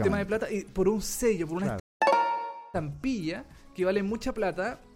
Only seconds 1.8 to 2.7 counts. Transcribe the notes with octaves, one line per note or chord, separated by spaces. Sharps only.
A5
C#5
A#4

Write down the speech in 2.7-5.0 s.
estampilla que vale mucha plata